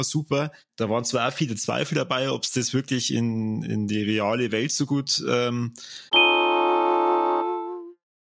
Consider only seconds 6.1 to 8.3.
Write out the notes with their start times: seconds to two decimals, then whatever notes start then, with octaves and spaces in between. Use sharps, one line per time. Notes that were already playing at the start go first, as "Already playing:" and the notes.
6.13 C#4 D#4 F4 A4 D#7 G7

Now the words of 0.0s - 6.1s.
super. Da waren zwar auch viele Zweifel dabei, ob es das wirklich in, in die reale Welt so gut ähm,